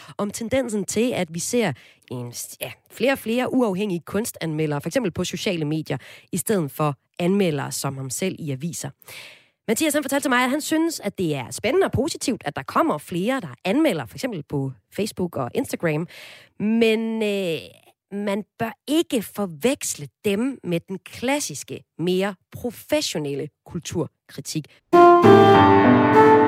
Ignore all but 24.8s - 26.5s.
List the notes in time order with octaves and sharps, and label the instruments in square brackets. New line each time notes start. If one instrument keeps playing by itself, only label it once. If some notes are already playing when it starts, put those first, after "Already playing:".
[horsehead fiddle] F4
[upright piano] A2 [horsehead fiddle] G4
[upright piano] G2
B2
[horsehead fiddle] A4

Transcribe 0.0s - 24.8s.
om tendensen til, at vi ser en, ja, flere og flere uafhængige kunstanmeldere, for eksempel på sociale medier, i stedet for anmeldere som ham selv i aviser. Mathias han fortalte til mig, at han synes, at det er spændende og positivt, at der kommer flere, der anmelder, for eksempel på Facebook og Instagram. Men øh, man bør ikke forveksle dem med den klassiske, mere professionelle kulturkritik,